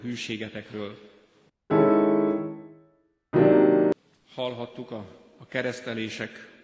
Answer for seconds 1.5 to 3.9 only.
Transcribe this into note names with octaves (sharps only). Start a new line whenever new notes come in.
D#3 G#3 C#4 E4 A4
C3 D#3 F#3 A#3 D4